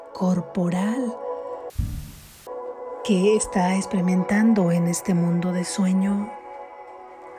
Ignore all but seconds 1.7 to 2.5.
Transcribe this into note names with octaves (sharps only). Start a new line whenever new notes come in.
D3